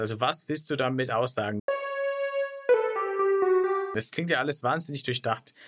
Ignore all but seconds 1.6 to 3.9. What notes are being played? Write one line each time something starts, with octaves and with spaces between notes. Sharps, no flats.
C#5
B4
A4
G4
G4
F#4
G4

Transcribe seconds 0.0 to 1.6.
Also was willst du damit aussagen?